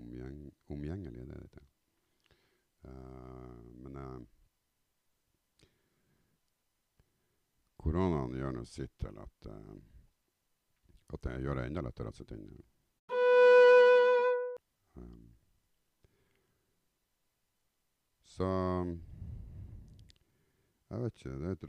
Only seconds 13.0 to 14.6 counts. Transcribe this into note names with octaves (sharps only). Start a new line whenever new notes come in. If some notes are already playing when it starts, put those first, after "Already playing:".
B4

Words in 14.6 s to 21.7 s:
Um, så jeg vet ikke. Det er et